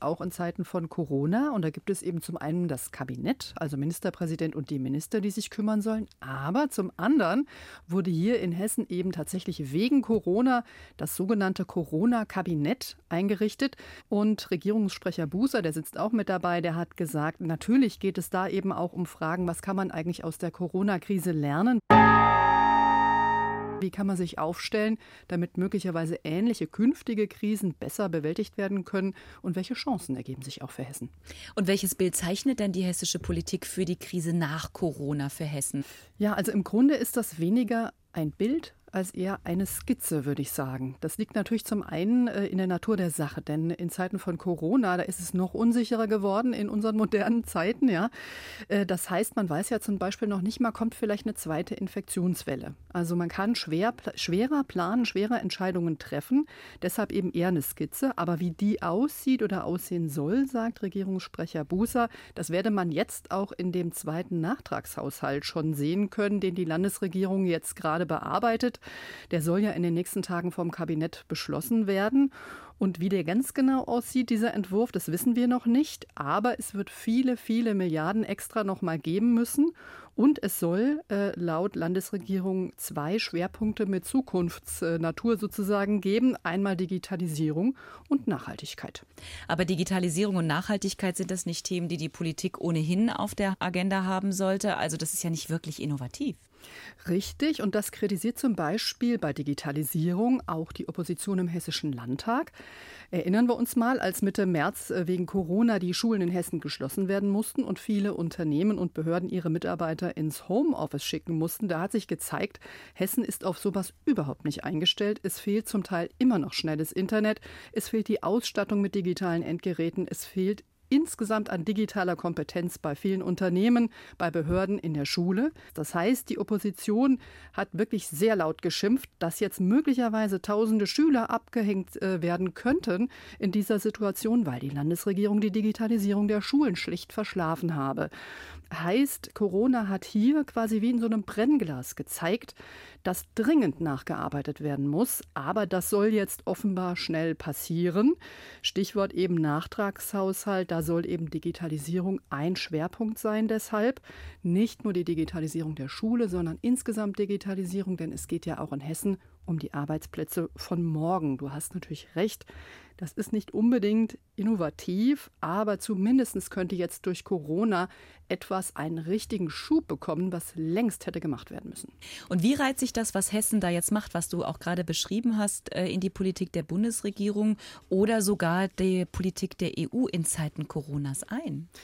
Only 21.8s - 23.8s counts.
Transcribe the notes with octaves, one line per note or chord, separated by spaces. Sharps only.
A1 G#4 A5 A#5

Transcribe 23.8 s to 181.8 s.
Wie kann man sich aufstellen, damit möglicherweise ähnliche künftige Krisen besser bewältigt werden können? Und welche Chancen ergeben sich auch für Hessen? Und welches Bild zeichnet denn die hessische Politik für die Krise nach Corona für Hessen? Ja, also im Grunde ist das weniger ein Bild als eher eine Skizze, würde ich sagen. Das liegt natürlich zum einen äh, in der Natur der Sache, denn in Zeiten von Corona, da ist es noch unsicherer geworden in unseren modernen Zeiten, ja. Äh, das heißt, man weiß ja zum Beispiel noch nicht mal, kommt vielleicht eine zweite Infektionswelle. Also man kann schwer, schwerer planen, schwerer Entscheidungen treffen. Deshalb eben eher eine Skizze. Aber wie die aussieht oder aussehen soll, sagt Regierungssprecher Buser, das werde man jetzt auch in dem zweiten Nachtragshaushalt schon sehen können, den die Landesregierung jetzt gerade bearbeitet. Der soll ja in den nächsten Tagen vom Kabinett beschlossen werden. Und wie der ganz genau aussieht, dieser Entwurf, das wissen wir noch nicht. Aber es wird viele, viele Milliarden extra noch mal geben müssen. Und es soll äh, laut Landesregierung zwei Schwerpunkte mit Zukunftsnatur sozusagen geben. Einmal Digitalisierung und Nachhaltigkeit. Aber Digitalisierung und Nachhaltigkeit sind das nicht Themen, die die Politik ohnehin auf der Agenda haben sollte. Also das ist ja nicht wirklich innovativ. Richtig, und das kritisiert zum Beispiel bei Digitalisierung auch die Opposition im Hessischen Landtag. Erinnern wir uns mal, als Mitte März äh, wegen Corona die Schulen in Hessen geschlossen werden mussten und viele Unternehmen und Behörden ihre Mitarbeiter ins Homeoffice schicken mussten, da hat sich gezeigt, Hessen ist auf sowas überhaupt nicht eingestellt. Es fehlt zum Teil immer noch schnelles Internet, es fehlt die Ausstattung mit digitalen Endgeräten, es fehlt insgesamt an digitaler Kompetenz bei vielen Unternehmen, bei Behörden, in der Schule. Das heißt, die Opposition hat wirklich sehr laut geschimpft, dass jetzt möglicherweise tausende Schüler abgehängt äh, werden könnten in dieser Situation, weil die Landesregierung die Digitalisierung der Schulen schlicht verschlafen habe. Heißt, Corona hat hier quasi wie in so einem Brennglas gezeigt, dass dringend nachgearbeitet werden muss. Aber das soll jetzt offenbar schnell passieren. Stichwort eben Nachtragshaushalt. Da soll eben Digitalisierung ein Schwerpunkt sein. Deshalb nicht nur die Digitalisierung der Schule, sondern insgesamt Digitalisierung, denn es geht ja auch in Hessen um die Arbeitsplätze von morgen. Du hast natürlich recht. Das ist nicht unbedingt innovativ, aber zumindest könnte jetzt durch Corona etwas einen richtigen Schub bekommen, was längst hätte gemacht werden müssen. Und wie reiht sich das, was Hessen da jetzt macht, was du auch gerade beschrieben hast, äh, in die Politik der Bundesregierung oder sogar die Politik der EU in Zeiten Coronas ein?